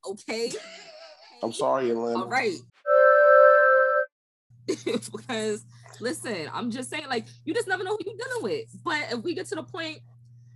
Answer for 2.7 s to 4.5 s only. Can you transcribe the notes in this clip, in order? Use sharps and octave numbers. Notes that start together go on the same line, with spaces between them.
C5 D5 E6 G6